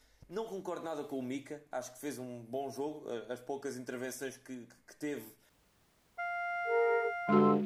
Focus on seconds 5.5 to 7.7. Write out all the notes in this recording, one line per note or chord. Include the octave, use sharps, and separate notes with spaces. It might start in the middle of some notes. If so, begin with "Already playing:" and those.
F5
G#4 A#4
G2 D3 G#3 F#4 C6 E6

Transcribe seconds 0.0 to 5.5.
Não concordo nada com o Mica, acho que fez um bom jogo. as poucas intervenções que, que teve